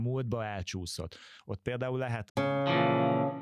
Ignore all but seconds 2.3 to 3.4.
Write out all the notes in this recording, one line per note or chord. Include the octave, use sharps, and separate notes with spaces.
C#3
A#2 E3 F3